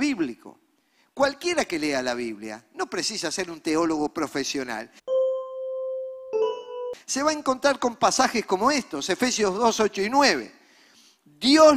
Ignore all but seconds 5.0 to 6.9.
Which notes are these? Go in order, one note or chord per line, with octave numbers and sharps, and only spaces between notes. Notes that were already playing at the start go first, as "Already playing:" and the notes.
C5
A4
B4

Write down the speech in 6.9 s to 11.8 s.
se va a encontrar con pasajes como estos, Efesios 2, 8 y 9 Dios